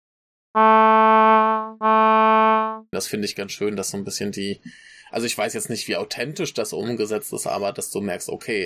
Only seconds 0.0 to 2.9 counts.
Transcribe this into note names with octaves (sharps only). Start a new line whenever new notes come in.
A3
A3